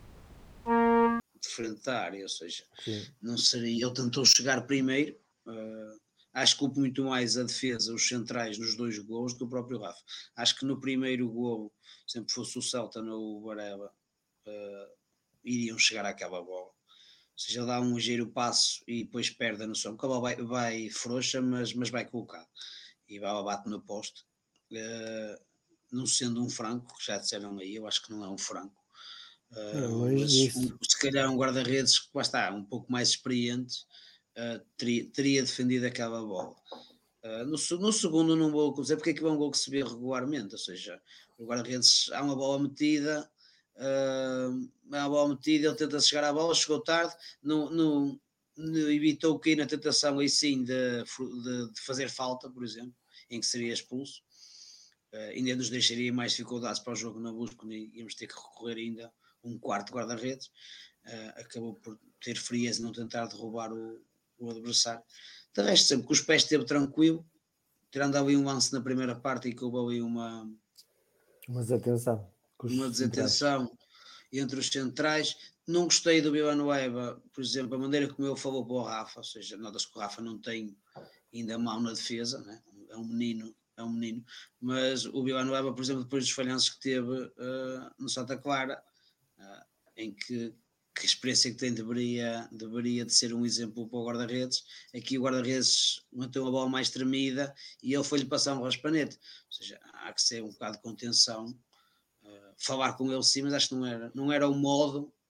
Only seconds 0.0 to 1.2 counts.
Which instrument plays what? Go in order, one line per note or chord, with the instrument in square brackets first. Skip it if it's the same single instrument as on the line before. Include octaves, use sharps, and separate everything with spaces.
[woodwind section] A#3 [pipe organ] A#4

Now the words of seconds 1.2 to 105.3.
de frente à área, ou seja, Sim. não seria, ele tentou chegar primeiro, uh, acho que culpo muito mais a defesa, os centrais nos dois gols do que o próprio Rafa. Acho que no primeiro gol, sempre fosse o Celta ou o Varela, uh, iriam chegar àquela bola. Ou seja, ele dá um ligeiro passo e depois perde a noção, porque a bola vai, vai frouxa, mas, mas vai colocado. E a bola bate no posto. Uh, não sendo um franco, que já disseram aí, eu acho que não é um franco. Uh, é mas um, se calhar um guarda-redes que lá está, um pouco mais experiente, uh, teria, teria, defendido aquela bola. Uh, no, no, segundo não vou dizer porque é que é um gol que se vê regularmente, ou seja, o guarda-redes há uma bola metida, uh, a bola metida, ele tenta chegar à bola, chegou tarde, não, não, não evitou cair na tentação aí sim de, de, de, fazer falta, por exemplo, em que seria expulso. Uh, ainda nos deixaria mais dificuldades para o jogo na busca, íamos ter que recorrer ainda um quarto guarda-redes. Uh, acabou por ter frieza e não tentar derrubar o, o adversário. De resto, sempre que os pés esteve tranquilo, tirando ali um lance na primeira parte e que houve ali uma. Uma desatenção uma desatenção entre os centrais. Não gostei do Villanueva, por exemplo, a maneira como ele falou para o Rafa, ou seja, nota-se que o Rafa não tem ainda mão na defesa, né? é um menino, é um menino, mas o Villanueva, por exemplo, depois dos falhanços que teve uh, no Santa Clara, uh, em que, que experiência que tem deveria, deveria de ser um exemplo para o guarda-redes. Aqui o guarda-redes manteve a bola mais tremida e ele foi-lhe passar um raspanete. Ou seja, há que ser um bocado de contenção falar com ele sim, mas acho que não era, não era o modo